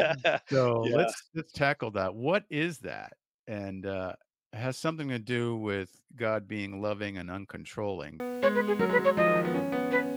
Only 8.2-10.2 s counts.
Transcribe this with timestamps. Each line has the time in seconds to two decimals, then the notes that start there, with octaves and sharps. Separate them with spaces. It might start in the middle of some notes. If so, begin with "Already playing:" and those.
Already playing: B3
8.43 G#3 C#5
8.55 B4
8.67 G#4
8.79 F#3 A#4
8.89 G#3 B4
8.99 F#3
9.05 C#5
9.17 F3 D#5
9.26 D#3
9.36 F3
9.45 B3
9.54 C#4
9.72 B3
9.91 C#4 B4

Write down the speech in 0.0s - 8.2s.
so Yeah. let's let's tackle that. What is that? And uh, it has something to do with God being loving and uncontrolling.